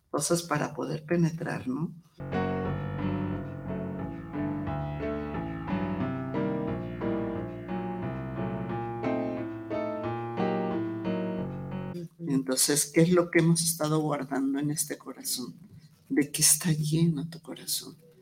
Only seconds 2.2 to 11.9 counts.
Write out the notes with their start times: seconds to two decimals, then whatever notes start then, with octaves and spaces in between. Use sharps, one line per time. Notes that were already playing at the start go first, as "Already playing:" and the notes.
Already playing: F#1
2.32 F#2 F#3 A#3 F#4
2.65 G1
2.98 G2 F#3
3.32 F#1
3.66 F#2 F#3 A3
3.99 A1
4.33 G2 D3 A3
4.67 D2
5.00 D3 A3
5.34 A1
5.67 G2 F#3
6.00 C3
6.34 D#3 G3 A#3
6.67 A#1
7.01 A2 G3 A#3 D#4
7.35 A#1
7.68 A#2 F#3
8.02 C2
8.36 A#2 F#3 A3
8.69 A#2
9.03 A3 C4 D#4
9.37 A2
9.70 A3 D#4 A4
10.03 A#2
10.37 F#3 A#3 D#4 G4
10.71 A2
11.05 F#3 A#3 D#4
11.38 F#1
11.71 F#3